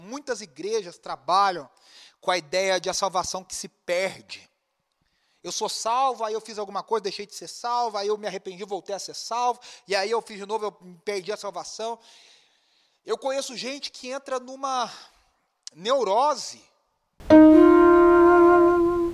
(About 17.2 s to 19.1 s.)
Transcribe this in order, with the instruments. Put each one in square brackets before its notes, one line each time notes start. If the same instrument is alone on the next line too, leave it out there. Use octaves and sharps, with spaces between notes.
[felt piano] D#4
[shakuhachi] F4